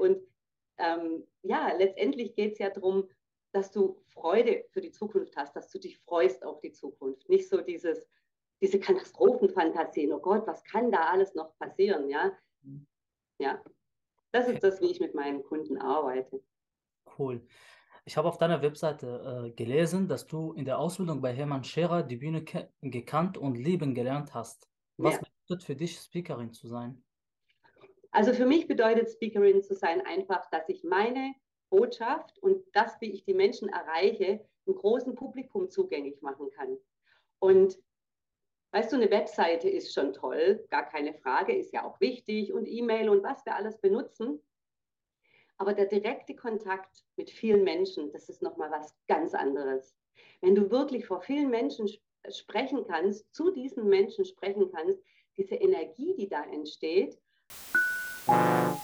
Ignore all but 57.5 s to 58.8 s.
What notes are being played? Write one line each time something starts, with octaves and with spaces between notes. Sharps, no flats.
F#6
B2 D3 F3 G#5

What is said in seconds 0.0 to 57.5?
Und ähm, ja, letztendlich geht es ja darum, dass du Freude für die Zukunft hast, dass du dich freust auf die Zukunft. Nicht so dieses, diese Katastrophenfantasien, oh Gott, was kann da alles noch passieren? Ja, ja. Das ist das, wie ich mit meinen Kunden arbeite. Cool. Ich habe auf deiner Webseite äh, gelesen, dass du in der Ausbildung bei Hermann Scherer die Bühne gekannt und lieben gelernt hast. Was ja. bedeutet für dich, Speakerin zu sein? Also für mich bedeutet Speakerin zu sein einfach, dass ich meine Botschaft und das, wie ich die Menschen erreiche, einem großen Publikum zugänglich machen kann. Und weißt du, eine Webseite ist schon toll, gar keine Frage, ist ja auch wichtig und E-Mail und was wir alles benutzen. Aber der direkte Kontakt mit vielen Menschen, das ist nochmal was ganz anderes. Wenn du wirklich vor vielen Menschen sp sprechen kannst, zu diesen Menschen sprechen kannst, diese Energie, die da entsteht,